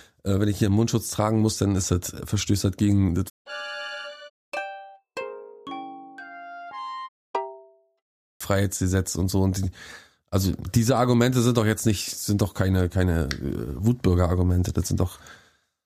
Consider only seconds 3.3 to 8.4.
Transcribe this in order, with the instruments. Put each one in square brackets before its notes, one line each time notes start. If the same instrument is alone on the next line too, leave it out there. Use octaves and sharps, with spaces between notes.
[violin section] D5 F#6 [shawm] G#5 [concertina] F6
[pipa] D5 G5 [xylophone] E7
[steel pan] G#4 A#4 [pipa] C5
[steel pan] C#4 E4 [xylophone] G5 C#6
[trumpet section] F5 [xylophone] G6
[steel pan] G#5 [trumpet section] A#5 C6
[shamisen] G4 E5 A#5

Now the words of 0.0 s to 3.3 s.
äh, wenn ich hier einen Mundschutz tragen muss, dann ist das verstößt das gegen das